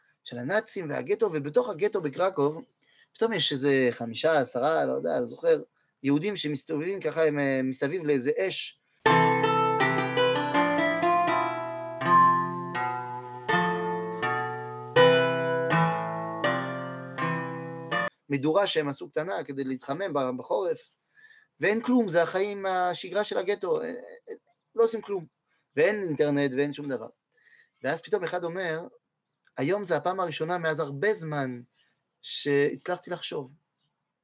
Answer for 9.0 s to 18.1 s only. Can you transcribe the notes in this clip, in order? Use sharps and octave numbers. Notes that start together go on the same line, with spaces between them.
C3 E3 A4
A4
C3 E3 G4
G4
B4
D4
A2 F3 D4
E4
F4
B2 E4
C3 F3
B2
A2 F3 A4
B2
C3 E3 B4
A2 E3
C3 F3 D5
C3 E3
A2 F3 D5